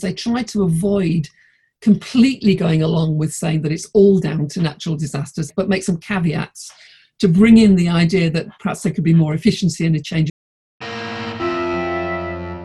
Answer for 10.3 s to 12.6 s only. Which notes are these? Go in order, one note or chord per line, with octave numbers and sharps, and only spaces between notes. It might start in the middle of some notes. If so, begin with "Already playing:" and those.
A2 A#3
F2 F4 E5
F#3